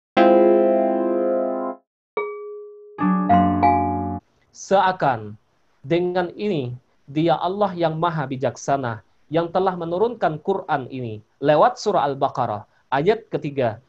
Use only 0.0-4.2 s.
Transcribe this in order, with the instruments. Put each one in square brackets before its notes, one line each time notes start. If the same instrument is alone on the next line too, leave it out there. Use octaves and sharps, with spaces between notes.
[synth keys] G#3 C4 E4 F4
[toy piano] G#4
[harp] F#3 D4 G#4
[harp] F#2 F#3 A#3 [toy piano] F5 C6
[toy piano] F#4 F5 G#5